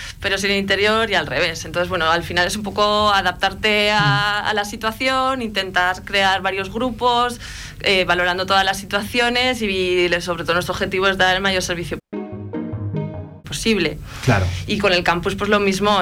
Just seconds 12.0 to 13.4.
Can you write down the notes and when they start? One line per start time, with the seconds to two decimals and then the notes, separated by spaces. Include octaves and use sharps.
12.13 G#3 D#4 F#4
12.32 G#2
12.53 F3 A#3 D#4 A#4
12.73 G#2
12.93 D#3 G#3 D#4
13.14 F#2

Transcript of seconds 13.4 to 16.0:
posible. Claro. Y con el campus, pues lo mismo.